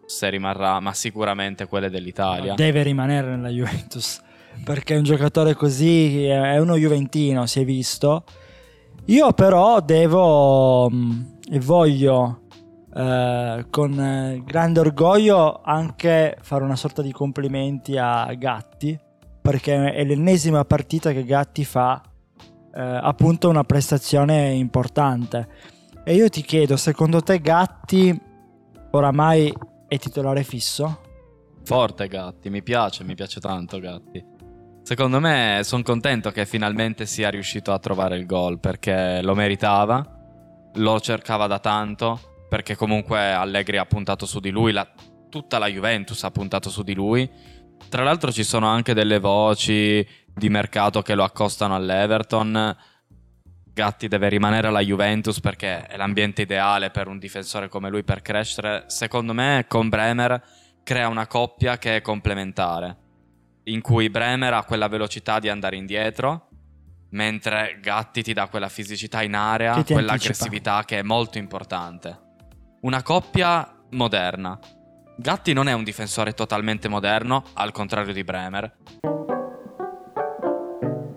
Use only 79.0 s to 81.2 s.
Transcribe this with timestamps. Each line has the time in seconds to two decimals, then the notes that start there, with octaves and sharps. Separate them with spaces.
79.04 D#3 D4
79.29 B3 G4 C5 C#5
79.80 F#4 G4
80.17 G#4 A4 C#5 D5 F#5 G5
80.43 D4 E4 F4 C5
80.82 B2 D3 D#5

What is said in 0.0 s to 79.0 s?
se rimarrà, ma sicuramente quelle dell'italia. Deve rimanere nella Juventus, perché un giocatore così è uno Juventino, si è visto. Io però devo mm, e voglio eh, con eh, grande orgoglio anche fare una sorta di complimenti a Gatti perché è l'ennesima partita che Gatti fa eh, appunto una prestazione importante. E io ti chiedo, secondo te Gatti oramai è titolare fisso? Forte Gatti, mi piace, mi piace tanto Gatti. Secondo me sono contento che finalmente sia riuscito a trovare il gol perché lo meritava, lo cercava da tanto, perché comunque Allegri ha puntato su di lui, la, tutta la Juventus ha puntato su di lui tra l'altro ci sono anche delle voci di mercato che lo accostano all'Everton. Gatti deve rimanere alla Juventus perché è l'ambiente ideale per un difensore come lui per crescere. Secondo me con Bremer crea una coppia che è complementare, in cui Bremer ha quella velocità di andare indietro, mentre Gatti ti dà quella fisicità in area, quell'aggressività che è molto importante. Una coppia moderna Gatti non è un difensore totalmente moderno, al contrario di Bremer.